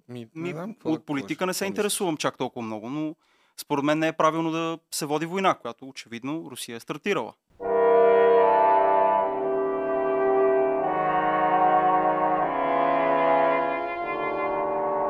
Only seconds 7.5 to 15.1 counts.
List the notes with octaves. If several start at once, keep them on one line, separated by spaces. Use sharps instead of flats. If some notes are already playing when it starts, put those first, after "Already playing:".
G2 E3 G3 A#4
A4
A4
D#2 C#3 E3 G4
G#2 D#3 F#3 F#4
E2 C#3 E3 F4
D#2 D3 F#3